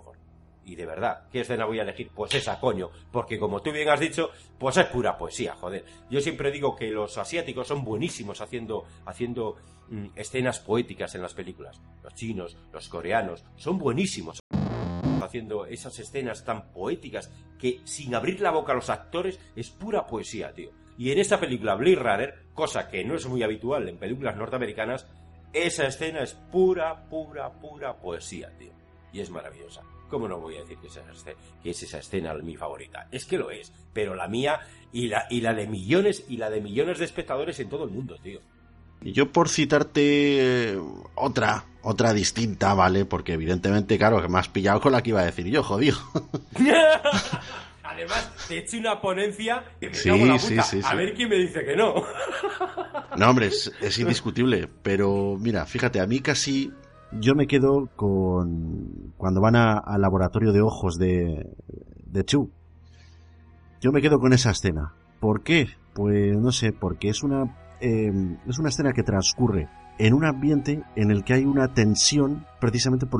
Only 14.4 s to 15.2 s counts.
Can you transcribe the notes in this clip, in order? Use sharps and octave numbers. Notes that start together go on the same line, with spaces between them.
G1 D2 G2
A#1
F2
D#1 C#2 D#3 C4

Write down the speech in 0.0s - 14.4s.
Ford. Y de verdad, ¿qué escena voy a elegir? Pues esa, coño. Porque como tú bien has dicho, pues es pura poesía, joder. Yo siempre digo que los asiáticos son buenísimos haciendo, haciendo mm, escenas poéticas en las películas. Los chinos, los coreanos, son buenísimos